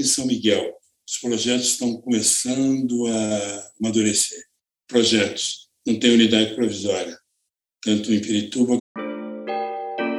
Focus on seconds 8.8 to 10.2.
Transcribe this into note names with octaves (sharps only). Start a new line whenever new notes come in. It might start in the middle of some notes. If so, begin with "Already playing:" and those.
A3 D4 F4 A4 C5
F#4 A#4 D5 G5
A#3 C#4 F4 A4 D5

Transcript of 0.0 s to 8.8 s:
São Miguel. Os projetos estão começando a amadurecer. Projetos. Não tem unidade provisória. Tanto em Pirituba